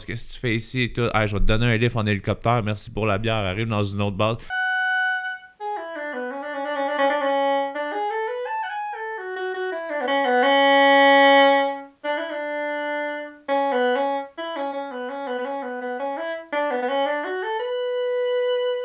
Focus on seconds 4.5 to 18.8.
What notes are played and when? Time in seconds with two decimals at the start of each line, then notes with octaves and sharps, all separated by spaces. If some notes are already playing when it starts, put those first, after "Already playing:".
Already playing: F#5
5.60 G#4
5.77 E4
5.96 D4
6.13 B3
6.31 C#4
6.42 D4
6.54 C#4
6.65 D4
6.76 C#4
6.88 D4
6.98 C#4
7.10 D4
7.21 C#4
7.75 D4
7.93 G#4
8.10 A4
8.28 B4
8.46 A5
8.63 F#5
8.70 G#5
8.94 A4
9.18 F#4
9.36 F#4
9.54 F#4
9.72 E4
9.90 D4
10.01 B3
10.08 C#4
10.25 B3
10.43 C#4
12.04 D4
12.18 E4
12.30 D4
13.48 C#4
13.72 B3
13.96 C#4
14.38 E4
14.56 C#4
14.73 C#4
14.91 B3
15.09 C#4
15.27 B3
15.38 B3
15.45 C#4
15.63 B3
15.81 B3
15.99 C#4
16.17 E4
16.53 D4
16.71 B3
16.82 B3
16.89 C#4
17.06 D4
17.24 F#4
17.42 A4
17.60 B4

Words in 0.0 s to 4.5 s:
Qu'est-ce que tu fais ici? Et tout? Hey, je vais te donner un lift en hélicoptère, merci pour la bière. Arrive dans une autre base.